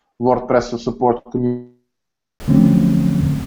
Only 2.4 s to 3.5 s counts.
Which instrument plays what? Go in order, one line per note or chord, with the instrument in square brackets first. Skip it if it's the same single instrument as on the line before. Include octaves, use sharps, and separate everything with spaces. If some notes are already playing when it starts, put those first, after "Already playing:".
[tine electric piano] D3 F3 F#3 A3 C4 C#4